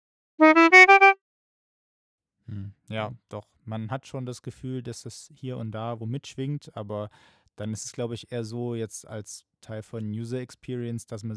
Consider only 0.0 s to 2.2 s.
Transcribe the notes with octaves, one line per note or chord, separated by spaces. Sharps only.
D#4
E4
F#4
G4
G4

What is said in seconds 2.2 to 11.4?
Hm, Ja, doch. Man hat schon das Gefühl, dass es hier und da wo mitschwingt, aber dann ist es, glaube ich, eher so jetzt als Teil von User Experience, dass man